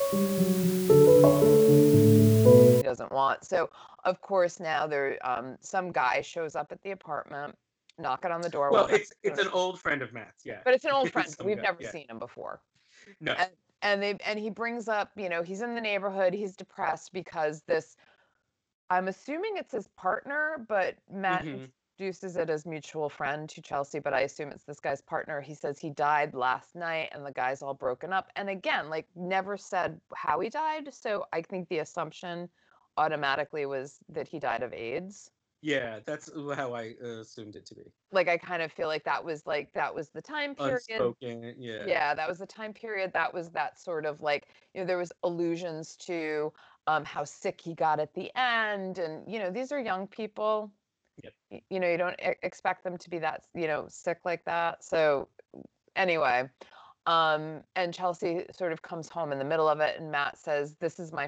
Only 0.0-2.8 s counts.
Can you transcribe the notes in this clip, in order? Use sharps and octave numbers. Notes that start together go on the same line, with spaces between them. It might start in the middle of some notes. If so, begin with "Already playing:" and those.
Already playing: C#5
G3
F#3
F#3
D3 A4
B4
D3
C#5
A3 A4
D3
A2
A3
B2 B4